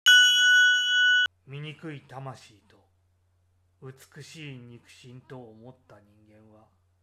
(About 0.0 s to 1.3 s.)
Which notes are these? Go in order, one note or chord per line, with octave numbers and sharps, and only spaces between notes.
F#6 F#7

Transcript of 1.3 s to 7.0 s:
醜い魂と美しい肉親と思った人間は